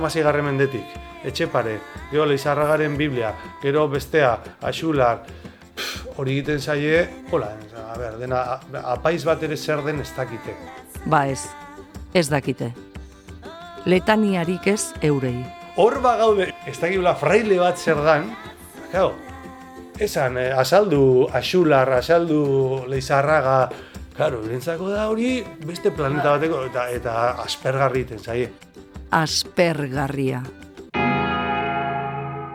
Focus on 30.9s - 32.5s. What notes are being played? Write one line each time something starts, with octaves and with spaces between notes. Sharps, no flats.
E2 C#3 G3 G#4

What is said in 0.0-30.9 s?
masi garre mendetik, etxe pare, gero leizarragaren Biblia, gero bestea, axular, hori egiten zaie, hola, a ber, dena, apaiz bat ere zer den ez dakite. Ba ez, ez dakite. Letaniarik ez eurei. Hor ba gaude, ez dakibula fraile bat zer dan, gau, esan, eh, asaldu axular, asaldu leizarraga, Claro, irentzako da hori beste planeta bateko eta eta aspergarri iten zaie. Aspergarria.